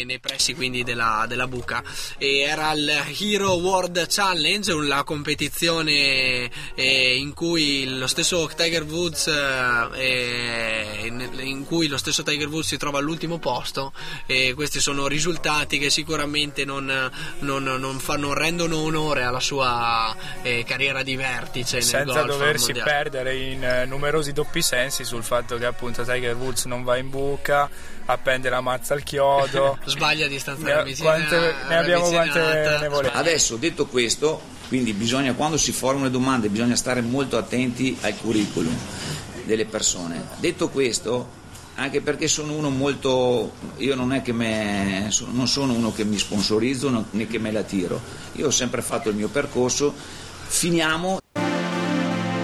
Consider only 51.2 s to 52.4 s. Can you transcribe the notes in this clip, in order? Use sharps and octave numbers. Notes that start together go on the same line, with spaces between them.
A2 F3 C4 D4
D4
C4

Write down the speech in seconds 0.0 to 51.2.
nei pressi quindi della, della buca e era il Hero World Challenge la competizione eh, in cui lo stesso Tiger Woods eh, in, in cui lo stesso Tiger Woods si trova all'ultimo posto e questi sono risultati che sicuramente non, non- non fa- non rendono onore alla sua eh, carriera di vertice nel senza golf doversi mondiale. perdere in eh, numerosi doppi sensi sul fatto che appunto Tiger Woods non va in buca, appende la mazza al chiodo. sbaglia a distanza ne, ravvicina- quante, ne abbiamo quante ne volete. Adesso detto questo, quindi bisogna quando si formano le domande bisogna stare molto attenti al curriculum delle persone. Detto questo, anche perché sono uno molto io non è che me, non sono uno che mi sponsorizzo né che me la tiro. Io ho sempre fatto il mio percorso. Finiamo